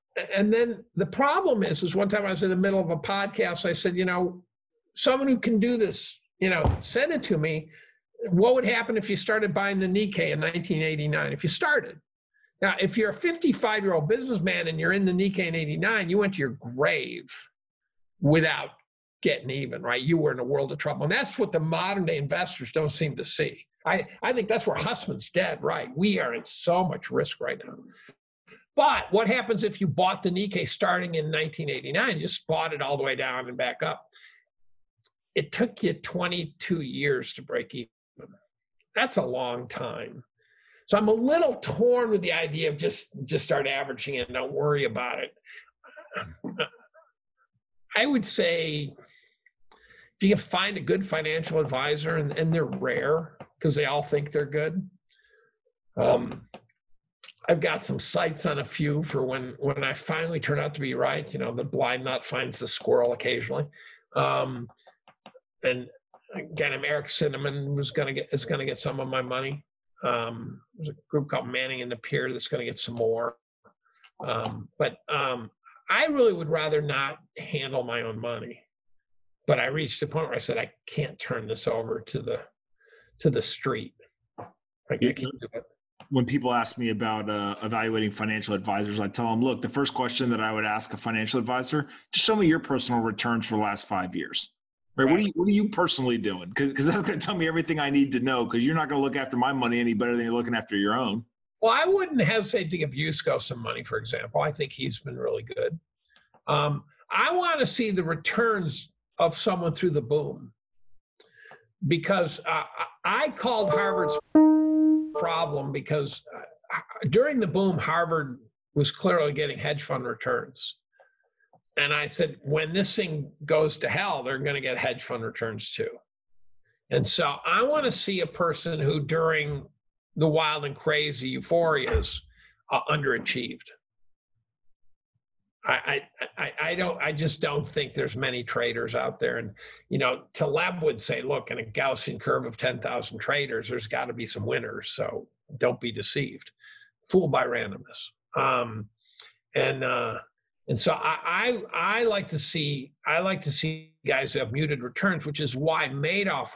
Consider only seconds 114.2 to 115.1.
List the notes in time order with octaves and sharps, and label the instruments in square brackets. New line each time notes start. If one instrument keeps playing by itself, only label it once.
[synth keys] D#4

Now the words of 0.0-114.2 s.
and then the problem is is one time I was in the middle of a podcast. I said, you know, someone who can do this, you know, send it to me. What would happen if you started buying the Nikkei in 1989? If you started. Now, if you're a 55 year old businessman and you're in the Nikkei in 89, you went to your grave without getting even, right? You were in a world of trouble. And that's what the modern day investors don't seem to see. I, I think that's where Hussman's dead, right? We are in so much risk right now. But what happens if you bought the Nikkei starting in 1989, You just bought it all the way down and back up? It took you 22 years to break even. That's a long time. So I'm a little torn with the idea of just just start averaging it and don't worry about it. I would say if you can find a good financial advisor, and, and they're rare because they all think they're good. Um, I've got some sights on a few for when when I finally turn out to be right. You know, the blind nut finds the squirrel occasionally. Um, and again, Eric Cinnamon was going to get is going to get some of my money. Um, there's a group called Manning and Napier that's going to get some more. Um, but um, I really would rather not handle my own money. But I reached a point where I said I can't turn this over to the to the street. I, can't do it when people ask me about uh, evaluating financial advisors, I tell them, look, the first question that I would ask a financial advisor, just show me your personal returns for the last five years. Right? right. What are you What are you personally doing? Because that's going to tell me everything I need to know. Because you're not going to look after my money any better than you're looking after your own. Well, I wouldn't have hesitate to give Yusko some money, for example. I think he's been really good. Um, I want to see the returns of someone through the boom because uh, I called Harvard's